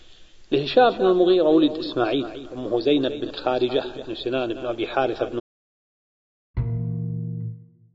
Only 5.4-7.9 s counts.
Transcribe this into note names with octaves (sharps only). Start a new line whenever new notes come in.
A#2 E3